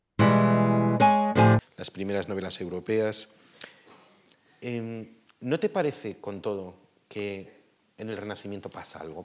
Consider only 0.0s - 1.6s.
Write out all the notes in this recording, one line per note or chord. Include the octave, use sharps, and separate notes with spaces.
B2 E3 G3 G#3 E4
G#3 C#5 G#5
A2 D3 F3 G4 G#5